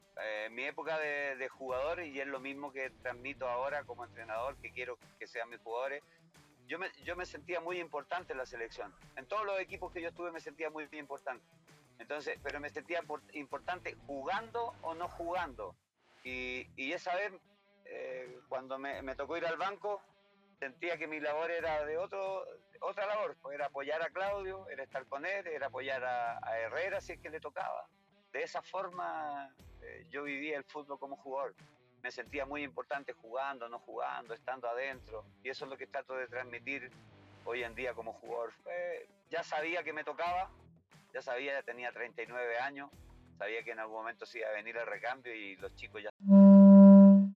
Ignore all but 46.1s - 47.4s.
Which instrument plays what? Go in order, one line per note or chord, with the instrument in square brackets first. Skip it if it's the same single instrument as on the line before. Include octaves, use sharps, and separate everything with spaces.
[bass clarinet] G3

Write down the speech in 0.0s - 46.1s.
Eh, mi época de, jugador, y es lo mismo que transmito ahora como entrenador, que quiero que sean mis jugadores, yo me, yo me sentía muy importante en la selección. En todos los equipos que yo estuve me sentía muy importante. Entonces, pero me sentía importante jugando o no jugando. Y, y esa vez, eh, cuando me, me, tocó ir al banco, sentía que mi labor era de otro, otra labor, pues era apoyar a Claudio, era estar con él, era apoyar a, Herrera si es que le tocaba. De esa forma eh, yo vivía el fútbol como jugador. Me sentía muy importante jugando, no jugando, estando adentro. Y eso es lo que trato de transmitir hoy en día como jugador. ya sabía que me tocaba, ya sabía, ya tenía 39 años, sabía que en algún momento se iba a venir el recambio y los chicos ya